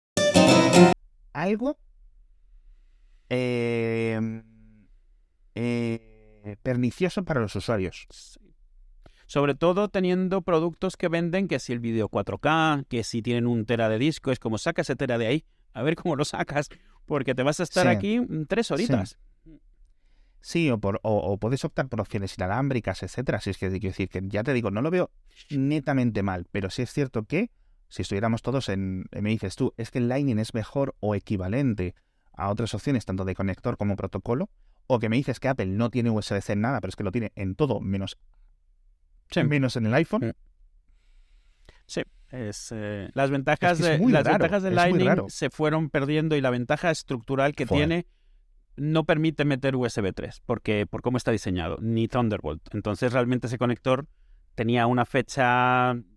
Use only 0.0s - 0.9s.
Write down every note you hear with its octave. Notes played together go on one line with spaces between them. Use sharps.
D5
F#3 C4 D#4
C3 E4 B4 D#5
F3 F#3 F4